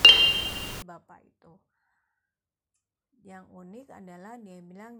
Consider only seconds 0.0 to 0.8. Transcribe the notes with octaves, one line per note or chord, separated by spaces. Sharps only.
F7 G7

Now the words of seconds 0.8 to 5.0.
bapak itu yang unik adalah dia bilang